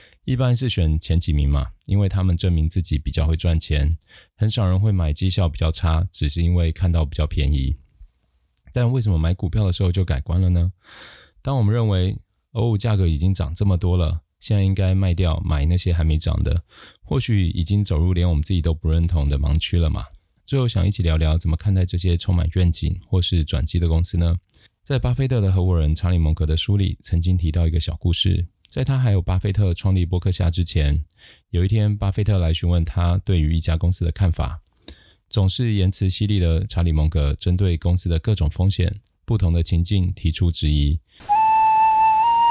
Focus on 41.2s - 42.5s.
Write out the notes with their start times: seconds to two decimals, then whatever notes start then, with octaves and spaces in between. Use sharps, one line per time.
41.29 G#5
41.35 A5
42.24 A#5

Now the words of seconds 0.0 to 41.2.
一般是选前几名嘛，因为他们证明自己比较会赚钱。很少人会买绩效比较差，只是因为看到比较便宜。但为什么买股票的时候就改观了呢？当我们认为哦，价格已经涨这么多了，现在应该卖掉买那些还没涨的，或许已经走入连我们自己都不认同的盲区了嘛。最后想一起聊聊怎么看待这些充满愿景或是转机的公司呢？在巴菲特的合伙人查理蒙格的书里曾经提到一个小故事，在他还有巴菲特创立伯克夏之前，有一天巴菲特来询问他对于一家公司的看法。总是言辞犀利的查理·蒙格针对公司的各种风险、不同的情境提出质疑。